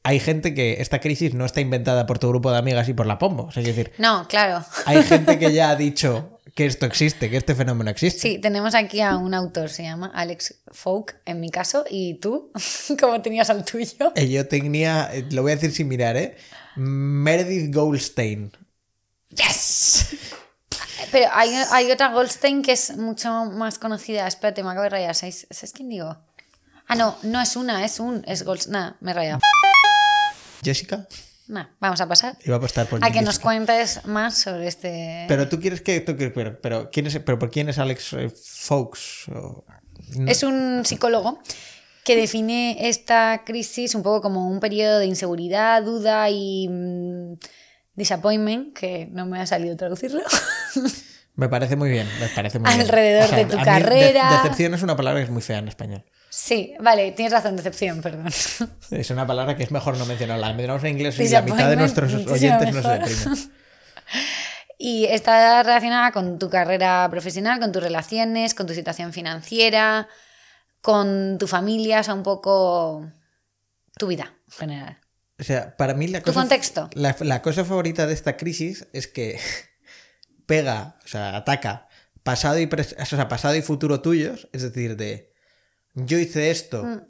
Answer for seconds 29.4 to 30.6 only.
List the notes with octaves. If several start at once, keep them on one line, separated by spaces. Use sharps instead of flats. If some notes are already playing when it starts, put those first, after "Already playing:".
G#5
D6
G5
C#6
G#5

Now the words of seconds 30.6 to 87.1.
Jessica. Nah, vamos a pasar. Iba a apostar por A que nos cuentes más sobre este. Pero tú quieres que. Tú quieres, pero, pero, ¿quién es, pero ¿por quién es Alex eh, Fox? O- no- Es un psicólogo que define esta crisis un poco como un periodo de inseguridad, duda y mm, disappointment, que no me ha salido traducirlo. Me parece muy bien, me parece muy bien. Alrededor de tu carrera. de- decepción es una palabra que es muy fea en español. sí, vale, tienes razón, decepción, perdón. Es una palabra que es mejor no mencionarla. La mencionamos en inglés y la mitad de nuestros oyentes no se mejor. deprimen. Y está relacionada con tu carrera profesional, con tus relaciones, con tu situación financiera, con tu familia, o sea, un poco tu vida en general. O sea, para mí la Tu cosa. contexto. La, la cosa favorita de esta crisis es que pega, o sea, ataca pasado y, o sea, pasado y futuro tuyos. Es decir, de yo hice esto, Mm.